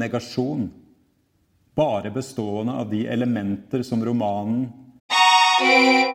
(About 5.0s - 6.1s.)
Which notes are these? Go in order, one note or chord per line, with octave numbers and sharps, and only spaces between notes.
F#5 A#5 C#6 D#6
C4 F#4 B4 D7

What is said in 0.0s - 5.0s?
negasjon, bare bestående av de elementer som romanen,